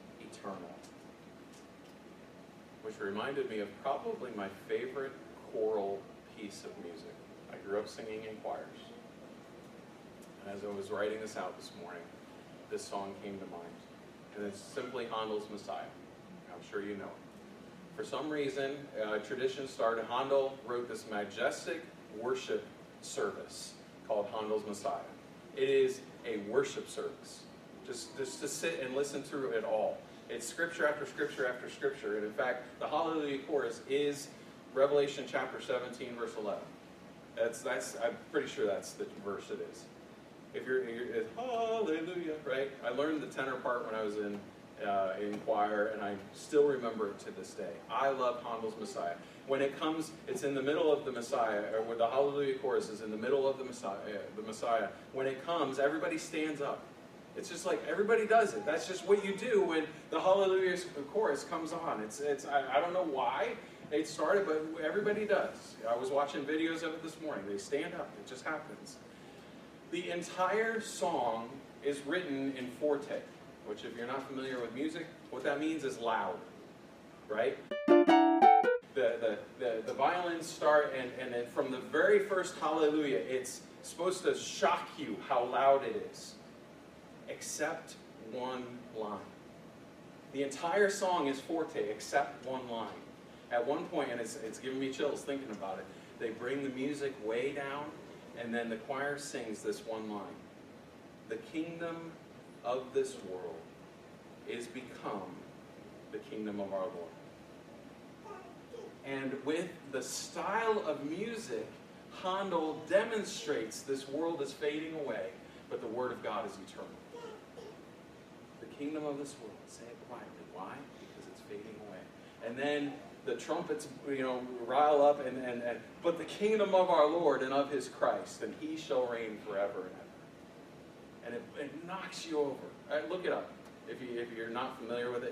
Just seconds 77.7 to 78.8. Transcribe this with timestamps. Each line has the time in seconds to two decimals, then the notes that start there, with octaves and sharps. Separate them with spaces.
77.71 D5
77.88 D4 F4 D5
78.07 D4 E4 F#5 A#5
78.42 A4 F#5 G5
78.63 A#4 B4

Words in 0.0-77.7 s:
eternal. Which reminded me of probably my favorite choral piece of music. I grew up singing in choirs. And as I was writing this out this morning, this song came to mind. And it's simply Handel's Messiah. I'm sure you know it. For some reason, uh, tradition started. Handel wrote this majestic worship service called Handel's Messiah. It is a worship service. Just, just to sit and listen through it all. It's scripture after scripture after scripture. And in fact, the Hallelujah chorus is Revelation chapter 17, verse 11. That's, that's, I'm pretty sure that's the verse it is. If you're, it's Hallelujah, right? I learned the tenor part when I was in uh, in choir, and I still remember it to this day. I love Handel's Messiah. When it comes, it's in the middle of the Messiah, or where the Hallelujah chorus is in the middle of the Messiah. The Messiah. When it comes, everybody stands up. It's just like everybody does it. That's just what you do when the Hallelujah chorus comes on. It's, it's. I, I don't know why it started, but everybody does. I was watching videos of it this morning. They stand up. It just happens. The entire song is written in forte which if you're not familiar with music, what that means is loud, right?